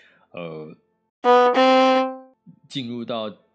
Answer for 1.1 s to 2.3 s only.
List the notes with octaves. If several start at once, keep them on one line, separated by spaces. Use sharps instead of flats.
B3
C4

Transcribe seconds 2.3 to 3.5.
进入到。